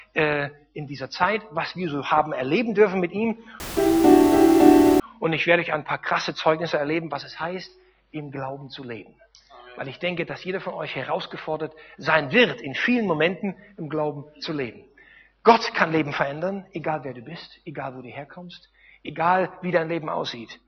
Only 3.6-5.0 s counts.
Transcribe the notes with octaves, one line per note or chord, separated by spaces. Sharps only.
E4 G4
D4 F#4
E4 G4
D4 F#4